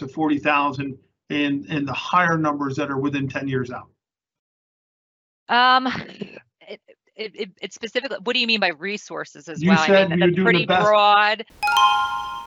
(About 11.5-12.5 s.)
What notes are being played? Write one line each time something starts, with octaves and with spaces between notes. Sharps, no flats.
G#5 A#5 C6 F6